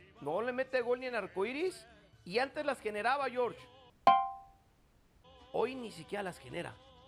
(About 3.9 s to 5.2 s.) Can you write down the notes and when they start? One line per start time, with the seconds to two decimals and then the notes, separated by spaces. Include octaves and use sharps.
4.07 F5 G5 C6